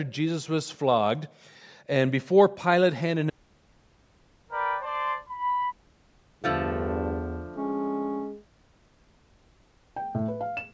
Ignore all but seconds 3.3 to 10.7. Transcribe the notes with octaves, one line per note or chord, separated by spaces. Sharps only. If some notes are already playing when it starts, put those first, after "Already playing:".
A#4 B4 D5 G5 B5
C5 D5 A5 C6
B5
E2 G2 D3 F3 A3
G#3 C#4
G5
A2
B4
F5
E7